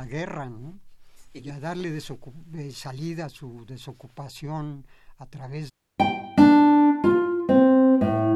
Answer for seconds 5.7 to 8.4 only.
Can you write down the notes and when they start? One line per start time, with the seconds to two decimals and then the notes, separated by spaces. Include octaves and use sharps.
6.00 G5
6.37 D4
7.04 F4
7.49 C4
8.01 A2